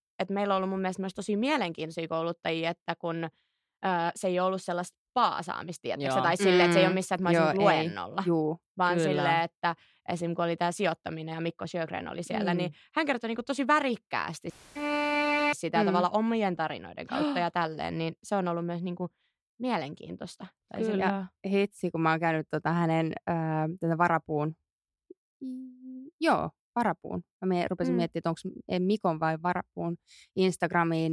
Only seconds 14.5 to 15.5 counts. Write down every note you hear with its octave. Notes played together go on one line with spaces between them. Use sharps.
D4